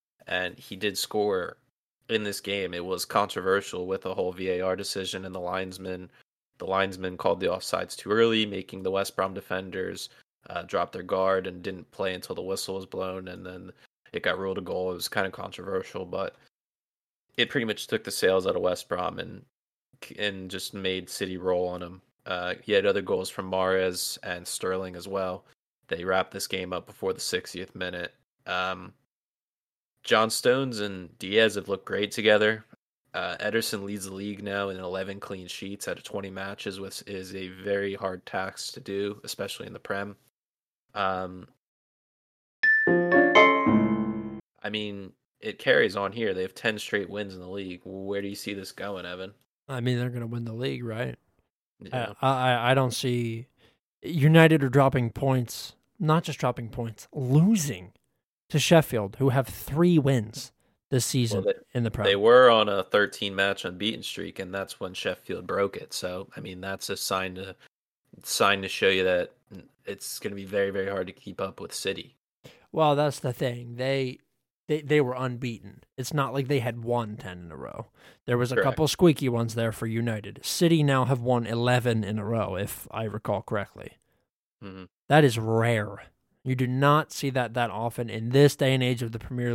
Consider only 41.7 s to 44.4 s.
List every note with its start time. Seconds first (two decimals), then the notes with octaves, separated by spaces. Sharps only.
42.63 A6
42.87 F3
43.12 D4 F4 C#5 A6
43.35 C#4 A4 D#5 C6 C7 C#7
43.66 C#2 A2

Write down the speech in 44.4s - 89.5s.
I mean, it carries on here. They have 10 straight wins in the league. Where do you see this going, Evan? I mean, they're going to win the league, right? Yeah. I, I I don't see United are dropping points, not just dropping points, losing to Sheffield, who have three wins this season Well, in the Prem. They were on a 13 match unbeaten streak, and that's when Sheffield broke it. So, I mean, that's a sign to sign to show you that it's going to be very, very hard to keep up with City. Well, that's the thing. They they they were unbeaten. It's not like they had won 10 in a row. There was a Correct. couple squeaky ones there for United. City now have won 11 in a row if I recall correctly. Mhm. That is rare. You do not see that that often in this day and age of the Premier